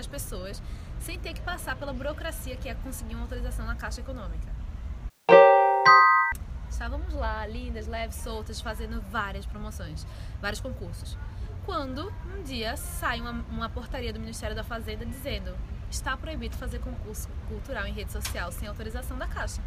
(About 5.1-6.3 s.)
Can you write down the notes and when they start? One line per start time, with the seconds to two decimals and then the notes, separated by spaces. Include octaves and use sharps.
5.29 G4 A#4 C5 C#5 G5 A#5
5.86 C6 D#6 G6 B6